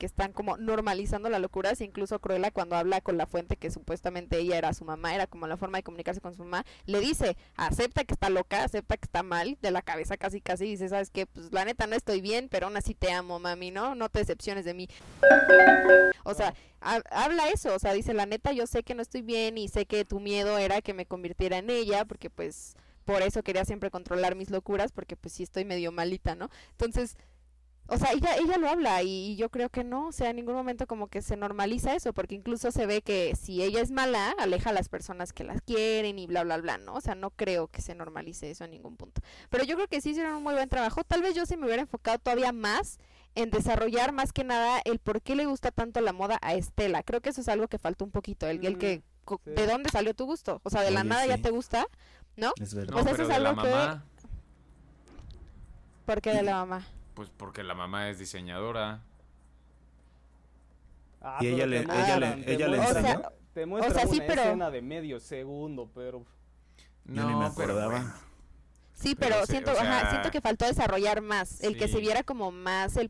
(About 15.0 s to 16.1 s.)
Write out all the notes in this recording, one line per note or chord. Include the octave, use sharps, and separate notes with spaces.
C#5
C#4 D#5
F#4 C#5
F#5
C#4 E5
F#4 C#5